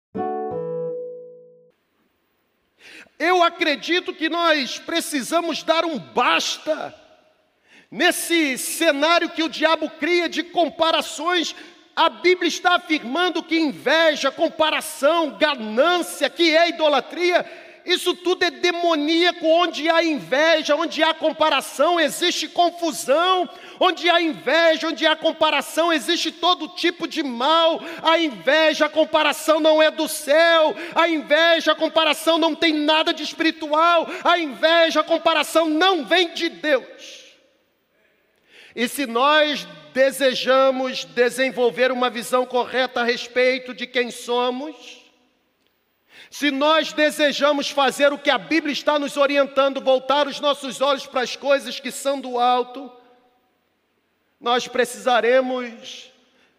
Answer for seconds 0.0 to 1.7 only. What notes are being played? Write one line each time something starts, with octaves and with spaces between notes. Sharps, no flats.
A3 D4 F#4
E3